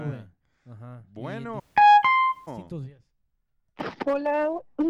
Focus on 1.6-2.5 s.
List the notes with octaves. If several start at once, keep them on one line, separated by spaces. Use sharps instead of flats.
G#5
C6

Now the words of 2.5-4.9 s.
distintos días. Hola,